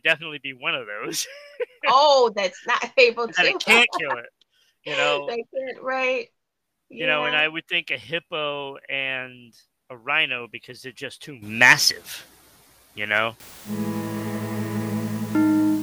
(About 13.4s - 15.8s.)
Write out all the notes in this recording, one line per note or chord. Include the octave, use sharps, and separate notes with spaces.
A2 E3 G#3
D#4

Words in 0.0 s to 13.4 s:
definitely be one of those. Oh, that's not able to. it can't kill it. You know, they can't, right? you know, and I would think a hippo and a rhino because they're just too massive. You know,